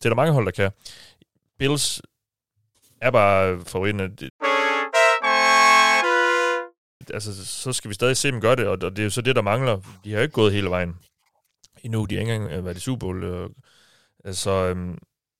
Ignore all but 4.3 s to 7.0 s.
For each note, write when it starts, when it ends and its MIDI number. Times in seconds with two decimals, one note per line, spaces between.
4.42 4.84 61
4.42 4.84 62
4.42 4.84 68
4.42 4.84 69
4.42 4.84 73
4.93 5.16 70
4.93 5.16 72
4.93 5.16 76
5.23 6.00 57
5.23 6.00 60
5.23 6.00 72
5.23 6.00 80
5.23 6.00 85
6.03 6.63 65
6.03 6.63 71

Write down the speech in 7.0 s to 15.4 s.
Altså, så skal vi stadig se dem gøre det, og det er jo så det, der mangler. De har jo ikke gået hele vejen endnu. De har ikke engang øh, været i Super Bowl. Øh, altså, øhm,